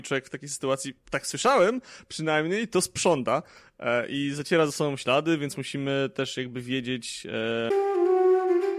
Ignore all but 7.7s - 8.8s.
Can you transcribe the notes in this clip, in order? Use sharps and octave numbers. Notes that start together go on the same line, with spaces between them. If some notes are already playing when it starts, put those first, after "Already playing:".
Already playing: G4
F4
F#4
F4
G4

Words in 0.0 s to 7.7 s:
człowiek w takiej sytuacji, tak słyszałem przynajmniej, to sprząta i zaciera za sobą ślady, więc musimy też jakby wiedzieć